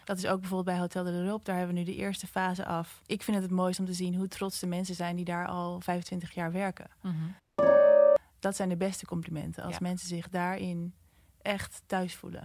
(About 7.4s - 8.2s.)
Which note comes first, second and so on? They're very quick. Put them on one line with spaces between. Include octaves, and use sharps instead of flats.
D5 C#5 D#4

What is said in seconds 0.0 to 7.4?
Dat is ook bijvoorbeeld bij Hotel de l'Europe. Daar hebben we nu de eerste fase af. Ik vind het het mooist om te zien hoe trots de mensen zijn die daar al 25 jaar werken. Mhm.